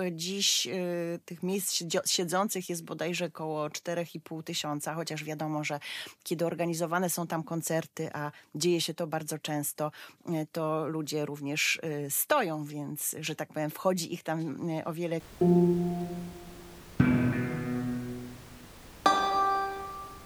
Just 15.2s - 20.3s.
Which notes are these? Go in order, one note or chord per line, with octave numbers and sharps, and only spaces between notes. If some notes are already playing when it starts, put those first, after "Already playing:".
F3
B2 D#3 E3
B2
G4